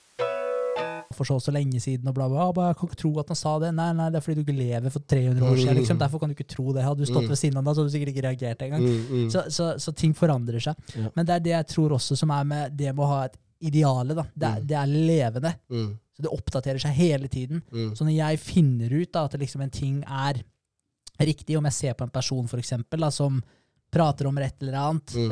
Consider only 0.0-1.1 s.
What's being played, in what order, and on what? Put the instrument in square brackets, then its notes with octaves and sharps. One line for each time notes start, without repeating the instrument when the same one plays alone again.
[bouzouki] B3 B4 C#5 E5
E3 D4 D#5 A5